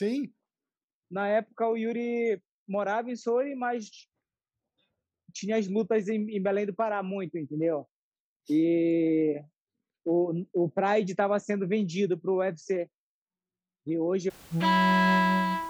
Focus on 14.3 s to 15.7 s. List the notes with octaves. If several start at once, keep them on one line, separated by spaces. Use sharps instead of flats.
E3
F#3 E4